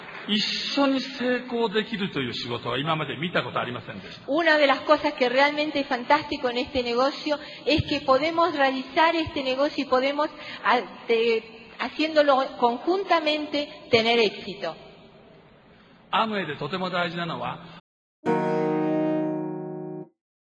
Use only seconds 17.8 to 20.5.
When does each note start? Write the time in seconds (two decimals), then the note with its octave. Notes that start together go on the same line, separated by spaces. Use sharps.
18.26 D#3 F#3 A#3 D#4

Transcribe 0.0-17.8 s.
一緒に成功できるという仕事は今まで見たことありませんでした。Una de las cosas que realmente es fantástico en este negocio es que podemos realizar este negocio y podemos, haciéndolo conjuntamente, tener éxito. アムウェイでとても大事なのは、